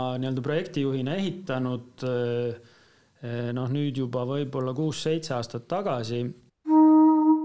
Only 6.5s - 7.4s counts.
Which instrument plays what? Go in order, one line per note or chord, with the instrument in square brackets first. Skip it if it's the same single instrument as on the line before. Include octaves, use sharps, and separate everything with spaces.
[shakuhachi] D#4